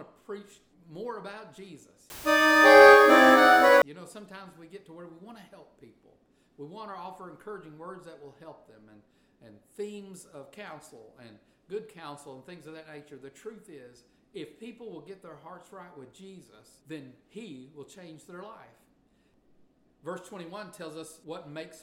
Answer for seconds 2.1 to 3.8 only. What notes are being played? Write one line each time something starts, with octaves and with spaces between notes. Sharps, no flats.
D#4 D5 D#6
G#4 C#5 G5
C4 D#4 E4 D5
F#5
B4 C#5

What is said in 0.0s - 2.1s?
to preach more about Jesus.